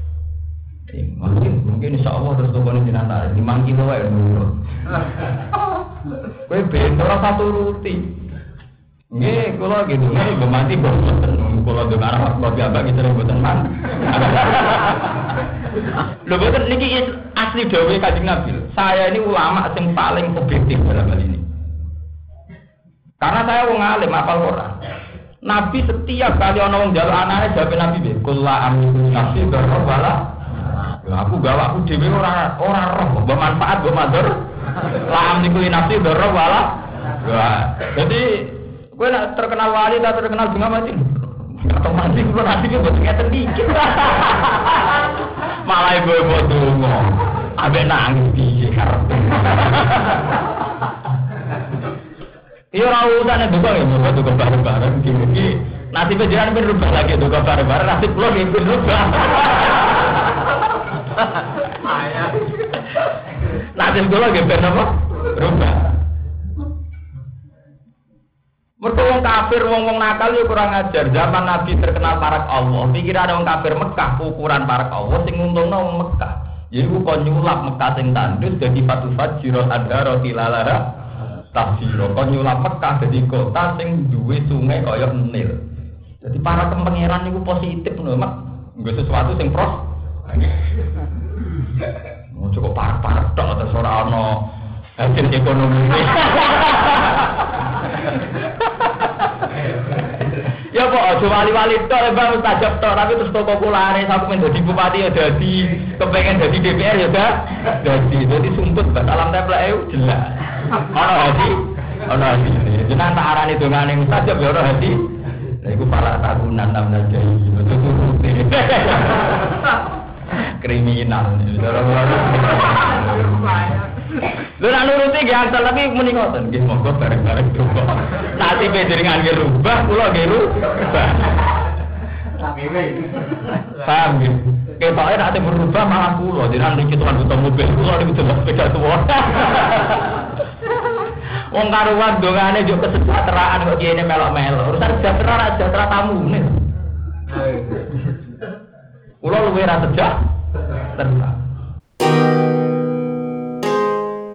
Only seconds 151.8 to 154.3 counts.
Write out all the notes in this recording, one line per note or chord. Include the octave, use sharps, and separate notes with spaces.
B2 D#3 G4 D#5
G#3 C5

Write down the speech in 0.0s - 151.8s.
Eh, mungkin mungkin insya Allah terus tuh ini jenazah lima kilo ya nurut. Kue bentor satu ruti. Nggih, kula gitu, nggih gue mati boten. Kula dengar arah kopi abang itu boten man. Lho boten niki asli dawuh Kanjeng Nabi. Saya ini ulama yang paling objektif dalam hal ini. Karena saya wong alim apal Quran. Nabi setiap kali ono wong njaluk anake jawab Nabi be, "Kulla amliku nafsi darra wala." Ya aku gawa aku dhewe ora ora roh, mbok manfaat mbok madur. La amliku nafsi. Ya. Jadi kowe nak terkenal wali tak terkenal bunga mati. Atau mati kulo nanti ki mbok ngeten dikit. Malah ibu ibu dongo. Abe nangis piye karepe. Iya ora usah duka ya, duka duka bareng-bareng gini. Nanti pejalan pun rubah lagi duka bareng-bareng, nanti pulang ya pun rubah. Nanti sekolah lagi ben apa? Rubah. Mereka wong kafir, wong wong nakal ya kurang ajar. Zaman Nabi terkenal parak Allah. Ada wong kafir Mekah, ukuran parak Allah, sing untung wong Mekah. Jadi kok nyulap Mekah sing tandus jadi patu fajiro ada roti lalara tafsiro kon nyulap Mekah dadi kota sing duwe sungai kaya Nil. Jadi para kepengeran niku positif lho, Mak. Nggo sesuatu sing pros. Oh, cukup parah-parah tok terus ora ana hasil ekonomi. Ya kok aja wali-wali tok ya bang mustajab tok tapi terus toko kulare men dadi bupati ya dadi kepengen dadi DPR ya dah dadi dadi sumput bak salam templek e jelas ana hati ana hati jenengan tak arani dongane mustajab ya ora hati Nah, itu pala tahunan namanya jai, betul kriminal. Lho nak nuruti nggih asal tapi muni ngoten, nggih monggo bareng-bareng coba. Nanti panjenengan nggih rubah, kula nggih rubah. Paham? Ketoke nek ate berubah malah kula, jenengan niki tuan butuh mobil, sepeda tua. Wong karuan dongane yo kesejahteraan kok kene melok-melok. Urusan sejahtera ra sejahtera tamu nih. Kulo luwih ra sejahtera.